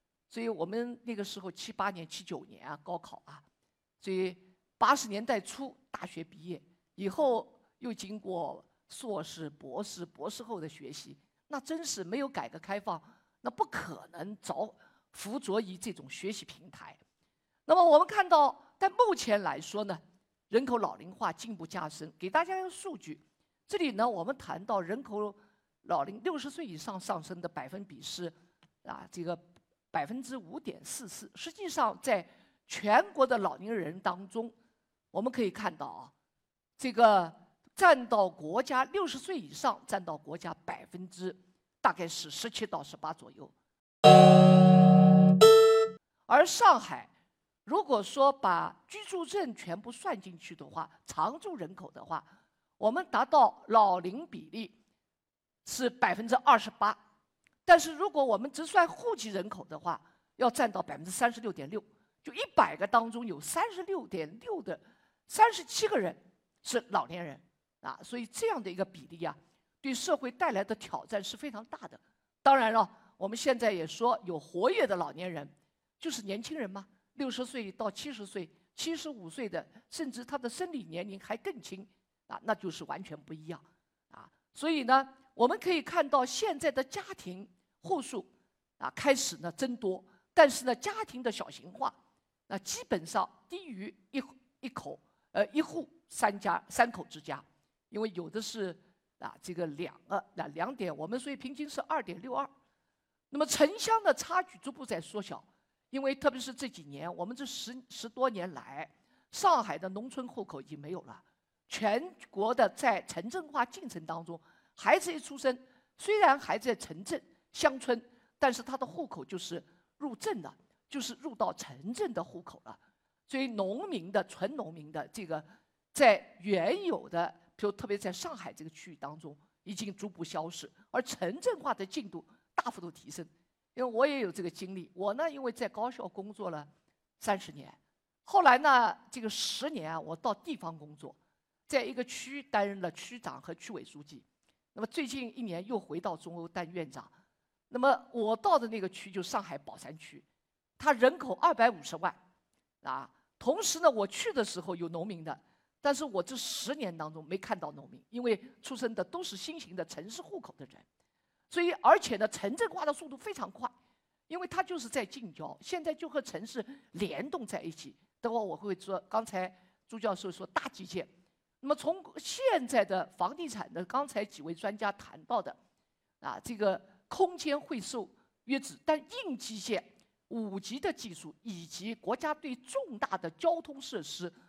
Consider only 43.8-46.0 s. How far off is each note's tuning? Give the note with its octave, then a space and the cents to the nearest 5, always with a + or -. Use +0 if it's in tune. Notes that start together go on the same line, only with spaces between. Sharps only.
D#3 -30 F#3 +0
A4 +20 E5 +0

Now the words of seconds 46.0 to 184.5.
而上海如果说把居住证全部算进去的话，常住人口的话，我们达到老龄比例是百分之二十八，但是如果我们只算户籍人口的话，要占到百分之三十六点六，就一百个当中有三十六点六的三十七个人。是老年人啊，所以这样的一个比例啊，对社会带来的挑战是非常大的。当然了，我们现在也说有活跃的老年人，就是年轻人嘛，六十岁到七十岁、七十五岁的，甚至他的生理年龄还更轻啊，那就是完全不一样啊。所以呢，我们可以看到现在的家庭户数啊开始呢增多，但是呢，家庭的小型化，那基本上低于一一口呃一户。三家三口之家，因为有的是啊，这个两个那两点，我们所以平均是二点六二。那么城乡的差距逐步在缩小，因为特别是这几年，我们这十十多年来，上海的农村户口已经没有了，全国的在城镇化进程当中，孩子一出生，虽然还在城镇乡村，但是他的户口就是入镇的，就是入到城镇的户口了。所以农民的纯农民的这个。在原有的，比如特别在上海这个区域当中，已经逐步消失，而城镇化的进度大幅度提升。因为我也有这个经历，我呢因为在高校工作了三十年，后来呢这个十年啊，我到地方工作，在一个区担任了区长和区委书记。那么最近一年又回到中欧当院长。那么我到的那个区就上海宝山区，它人口二百五十万，啊，同时呢我去的时候有农民的。但是我这十年当中没看到农民，因为出生的都是新型的城市户口的人，所以而且呢，城镇化的速度非常快，因为它就是在近郊，现在就和城市联动在一起。等会我会说，刚才朱教授说大基建，那么从现在的房地产的刚才几位专家谈到的，啊，这个空间会受约制，但硬基建、五级的技术以及国家对重大的交通设施